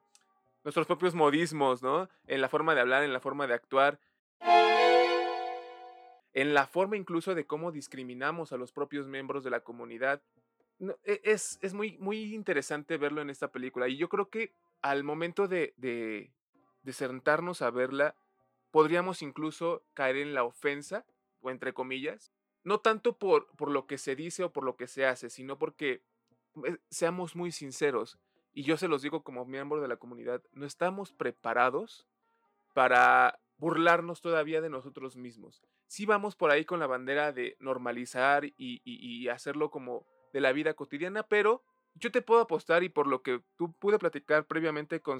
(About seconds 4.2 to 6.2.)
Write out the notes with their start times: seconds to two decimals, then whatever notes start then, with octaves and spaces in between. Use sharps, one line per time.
4.43 A3 F4 A4 F5 G#5
4.75 F4 B4 F#5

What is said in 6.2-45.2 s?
en la forma incluso de cómo discriminamos a los propios miembros de la comunidad. E, es, es muy, muy interesante verlo en esta película y yo creo que al momento de, de, sentarnos a verla, podríamos incluso caer en la ofensa, o entre comillas, no tanto por, por lo que se dice o por lo que se hace, sino porque eh, seamos muy sinceros, y yo se los digo como miembro de la comunidad, no estamos preparados para burlarnos todavía de nosotros mismos. Sí vamos por ahí con la bandera de normalizar y, hacerlo como de la vida cotidiana, pero yo te puedo apostar y por lo que tú pude platicar previamente con